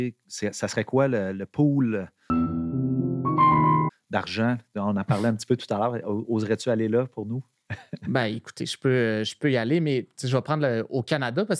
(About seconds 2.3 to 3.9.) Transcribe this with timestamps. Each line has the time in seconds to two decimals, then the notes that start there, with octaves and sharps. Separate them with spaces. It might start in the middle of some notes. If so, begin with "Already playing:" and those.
Already playing: E2 E6
2.46 E2
2.72 C3
2.99 F3
3.25 D#3 C#6
3.38 C6
3.51 D#2 B5
3.64 C6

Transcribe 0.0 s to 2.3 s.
ça serait quoi le, le pool